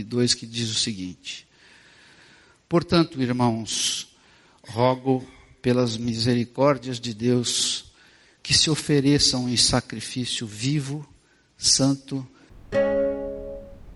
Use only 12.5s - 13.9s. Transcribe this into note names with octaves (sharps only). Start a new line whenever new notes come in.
G#3 C#4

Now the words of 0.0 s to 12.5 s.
e 2, que diz o seguinte: Portanto, irmãos, rogo pelas misericórdias de Deus que se ofereçam em sacrifício vivo, santo